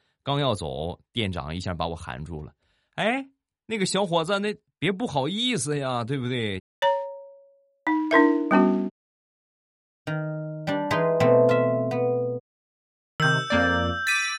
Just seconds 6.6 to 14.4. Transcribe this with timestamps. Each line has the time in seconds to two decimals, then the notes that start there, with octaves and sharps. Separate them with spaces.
6.82 C#5 A#5
7.87 D#4
8.11 D4 E4 A#4 E5
8.51 G3 B3 C#4 F#4
10.07 D#3
10.67 G3 D4
10.91 E3 G#3 D#4 G#4 B4 C6
11.20 B2 A3 C4
11.49 F4 E5
11.91 B3
13.20 C3 D#3 E6 G6
13.50 F2 A#3 D5
14.07 D6 A6 B6 D#7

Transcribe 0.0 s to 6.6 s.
刚要走，店长一下把我喊住了，哎。那个小伙子，那别不好意思呀，对不对？